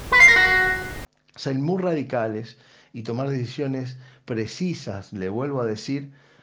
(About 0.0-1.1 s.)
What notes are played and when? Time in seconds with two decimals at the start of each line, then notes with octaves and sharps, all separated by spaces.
0.12 B4
0.20 F5
0.28 A#4
0.36 F#4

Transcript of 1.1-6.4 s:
ser muy radicales y tomar decisiones precisas, le vuelvo a decir,